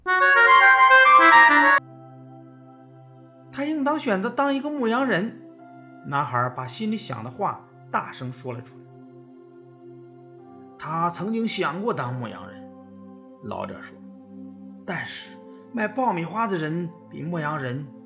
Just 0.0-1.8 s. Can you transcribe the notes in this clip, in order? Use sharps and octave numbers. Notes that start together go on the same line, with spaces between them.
F#4
C#5
A#4
C6
G5
C6
C5
D6
E4
A#5
D4
C#5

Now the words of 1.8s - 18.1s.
他应当选择当一个牧羊人。男孩把心里想的话大声说了出来。他曾经想过当牧羊人，老者说。但是卖爆米花的人比牧羊人